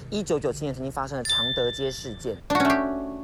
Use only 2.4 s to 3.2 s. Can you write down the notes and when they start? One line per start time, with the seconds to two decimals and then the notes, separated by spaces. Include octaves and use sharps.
2.50 D4
2.55 F#4
2.60 C#4
2.65 A3
2.70 G4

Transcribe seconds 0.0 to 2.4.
一九九七年曾经发生的常德街事件。